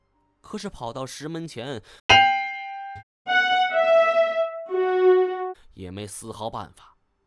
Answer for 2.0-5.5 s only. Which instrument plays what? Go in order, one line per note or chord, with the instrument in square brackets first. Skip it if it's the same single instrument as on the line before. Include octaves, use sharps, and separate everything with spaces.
[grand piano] G5 G6 C7 D#7 F7 F#7
[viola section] F#5
E5
F#4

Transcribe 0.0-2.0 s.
可是跑到石门前